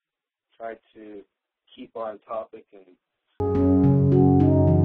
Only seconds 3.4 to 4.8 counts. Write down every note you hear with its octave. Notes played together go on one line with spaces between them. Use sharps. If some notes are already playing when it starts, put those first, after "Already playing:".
Already playing: F#2 G#4
C#4
C#3
F#2 F#4
D#4
E3